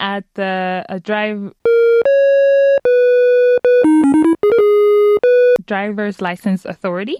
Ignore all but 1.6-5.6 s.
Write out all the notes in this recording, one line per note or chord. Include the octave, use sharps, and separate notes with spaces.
A#4
C#5
B4
B4
D#4
C#4
D#4
E4
G#4
A#4
G#4
B4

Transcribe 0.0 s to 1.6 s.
at the uh, drive